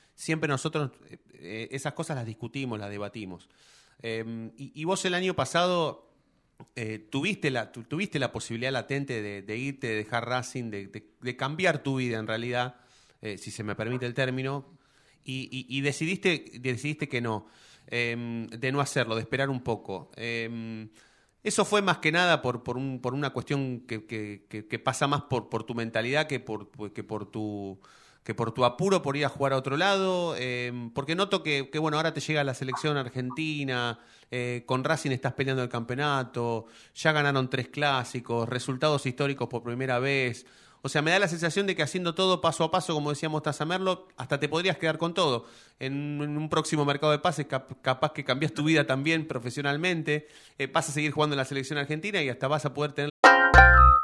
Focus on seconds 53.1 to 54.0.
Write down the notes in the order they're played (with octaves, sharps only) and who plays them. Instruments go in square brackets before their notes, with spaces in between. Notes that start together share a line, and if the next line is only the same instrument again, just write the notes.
[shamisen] C#3 F3 C4 [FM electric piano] B5 F6 G6 [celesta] A#6
[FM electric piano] B1 [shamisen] F3 G5 [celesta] F6 G6 A6
[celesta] D#6 E6